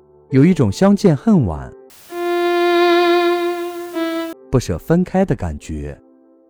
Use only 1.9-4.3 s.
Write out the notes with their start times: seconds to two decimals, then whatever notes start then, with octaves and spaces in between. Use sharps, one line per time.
2.14 F4
3.94 E4